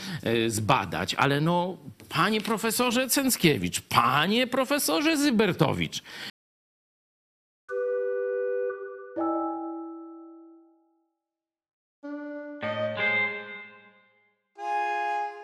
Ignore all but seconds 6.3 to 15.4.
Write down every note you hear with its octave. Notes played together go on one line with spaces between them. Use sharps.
G4 B4
E4 D5 D#5 G5 G#5 E6
D4
A2 D#5
G3 G#3 C5
F4 G#4 G#5